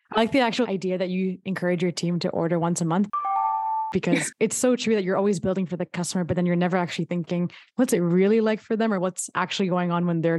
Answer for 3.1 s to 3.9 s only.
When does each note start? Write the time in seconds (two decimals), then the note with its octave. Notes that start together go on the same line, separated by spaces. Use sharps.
3.13 D6
3.25 G5
3.36 A5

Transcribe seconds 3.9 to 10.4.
because it's so true that you're always building for the customer, but then you're never actually thinking, what's it really like for them or what's actually going on when they're